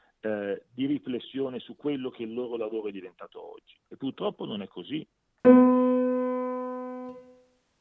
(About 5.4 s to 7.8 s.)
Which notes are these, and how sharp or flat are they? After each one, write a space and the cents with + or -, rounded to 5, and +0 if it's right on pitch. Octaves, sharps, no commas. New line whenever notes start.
B3 +35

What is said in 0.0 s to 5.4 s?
uh, di riflessione su quello che il loro lavoro è diventato oggi. E purtroppo non è così.